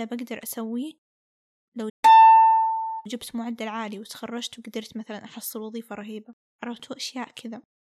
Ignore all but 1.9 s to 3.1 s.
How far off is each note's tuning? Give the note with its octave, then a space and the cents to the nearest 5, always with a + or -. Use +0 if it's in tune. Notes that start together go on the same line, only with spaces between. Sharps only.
A5 +25